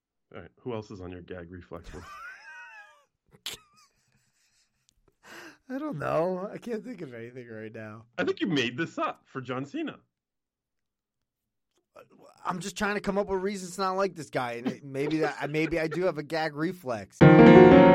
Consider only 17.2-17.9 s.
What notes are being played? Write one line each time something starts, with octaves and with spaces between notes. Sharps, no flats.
D#3 F3
A#3
F3
F#4
F#3 C#4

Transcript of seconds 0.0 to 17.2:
All right. Who else is on your gag reflex list? I don't know. I can't think of anything right now. I think you made this up for John Cena. I'm just trying to come up with reasons to not like this guy, and maybe that maybe I do have a gag reflex.